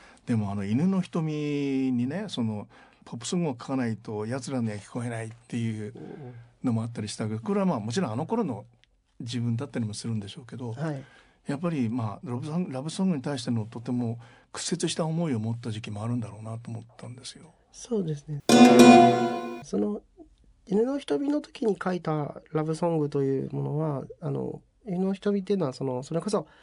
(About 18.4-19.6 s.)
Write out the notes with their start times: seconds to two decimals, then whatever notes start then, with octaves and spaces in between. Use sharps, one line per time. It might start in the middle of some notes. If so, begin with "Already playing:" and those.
18.49 B3 F4
18.65 B2
18.79 B3 F4